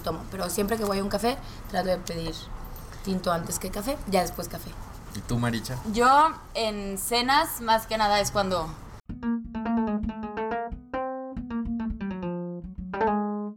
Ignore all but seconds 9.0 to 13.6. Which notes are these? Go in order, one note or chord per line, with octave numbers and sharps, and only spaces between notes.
B3
A#3
A#3
A3
A#3
A3
G#3
A#3
A3
G#3
A3
A#3
B3
C4
B3
A#3
A#3
A3
A3
G3
F#3
F3
F#3
F#3
G3
A3
G#3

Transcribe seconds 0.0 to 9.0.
tomo. Pero siempre que voy a un café, trato de pedir tinto antes que café, ya después café. ¿Y tú, Maricha? Yo en cenas más que nada es cuando